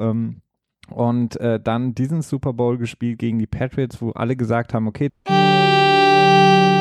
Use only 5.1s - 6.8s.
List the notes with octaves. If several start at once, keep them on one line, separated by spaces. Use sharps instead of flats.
D3 F#3 G4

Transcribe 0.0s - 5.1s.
Ähm, und äh, dann diesen Super Bowl gespielt gegen die Patriots, wo alle gesagt haben, okay,